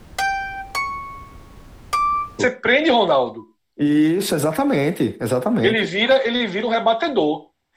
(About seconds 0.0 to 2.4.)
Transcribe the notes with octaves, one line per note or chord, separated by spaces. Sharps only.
G5
C#6
D6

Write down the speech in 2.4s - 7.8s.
você prende Ronaldo. Isso, exatamente, exatamente. Ele vira, ele vira um rebatedor.